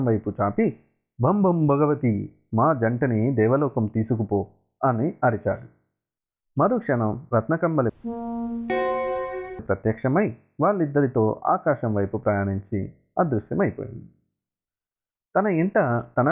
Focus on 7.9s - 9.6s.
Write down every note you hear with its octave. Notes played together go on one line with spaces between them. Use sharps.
A#3
F#4 C5